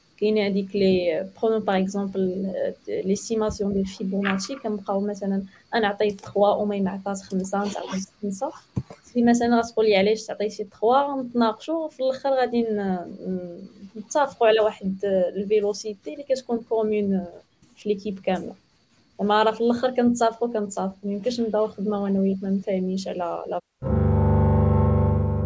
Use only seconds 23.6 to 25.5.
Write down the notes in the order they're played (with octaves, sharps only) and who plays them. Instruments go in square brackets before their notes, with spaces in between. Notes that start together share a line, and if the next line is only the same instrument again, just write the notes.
[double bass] D2 G2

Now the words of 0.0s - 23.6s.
كاين هذيك les prenons par exemple l'estimation ديال فيبوناتشي كنبقاو مثلا أنا عطيت 3 وما عطات 5 انت عطيت 5 si مثلا غتقولي علاش عطيتي 3 نتناقشوا في الآخر غادي نتفقوا على واحد ال vélocité اللي كتكون commune في l'équipe كاملة. زعما راه في الآخر كنتفقوا كنتفقوا ميمكنش نبداو الخدمه وأنا وياك ما مفاهمينش على la